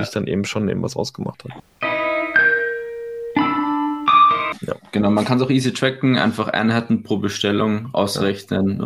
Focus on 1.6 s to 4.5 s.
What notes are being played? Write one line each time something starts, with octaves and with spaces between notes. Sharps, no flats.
D#4 E4 B4 D#5
A#4 G6
D4 B5 E6
D6 D#6
D#4 E4 A#4 C6 D#6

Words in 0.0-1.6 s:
Sicht dann eben schon eben was ausgemacht hat.